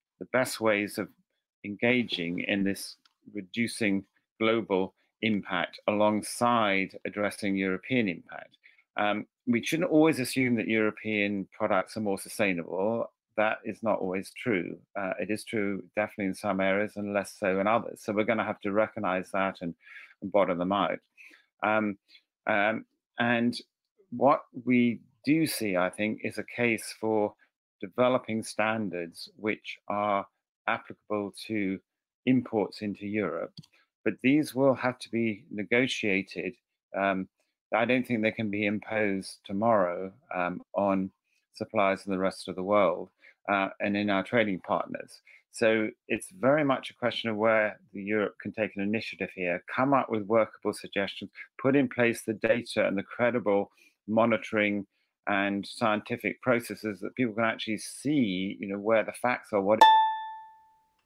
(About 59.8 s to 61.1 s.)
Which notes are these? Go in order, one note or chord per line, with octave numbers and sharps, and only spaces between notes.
A5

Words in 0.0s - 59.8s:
the best ways of engaging in this reducing global impact alongside addressing European impact. Um, we shouldn't always assume that European products are more sustainable that is not always true. Uh, it is true definitely in some areas and less so in others. So we're going to have to recognize that and, and bottom them out. Um, um, and what we do see, I think, is a case for developing standards which are applicable to imports into Europe. But these will have to be negotiated. Um, I don't think they can be imposed tomorrow um, on suppliers in the rest of the world uh, and in our trading partners. So it's very much a question of where Europe can take an initiative here, come up with workable suggestions, put in place the data and the credible monitoring and scientific processes that people can actually see, you know, where the facts are, what